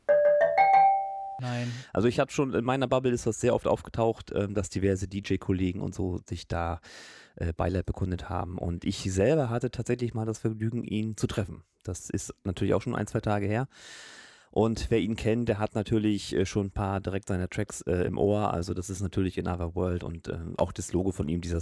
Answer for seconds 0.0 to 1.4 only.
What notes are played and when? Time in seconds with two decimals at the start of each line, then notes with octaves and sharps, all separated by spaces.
0.09 D5
0.25 D5
0.41 E5
0.58 G5
0.73 G5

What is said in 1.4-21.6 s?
Nein. Also ich habe schon, in meiner Bubble ist das sehr oft aufgetaucht, ähm, dass diverse DJ-Kollegen und so sich da äh, Beileid bekundet haben. Und ich selber hatte tatsächlich mal das Vergnügen, ihn zu treffen. Das ist natürlich auch schon ein, zwei Tage her. Und wer ihn kennt, der hat natürlich äh, schon ein paar direkt seine Tracks äh, im Ohr. Also das ist natürlich in Other World und äh, auch das Logo von ihm, dieser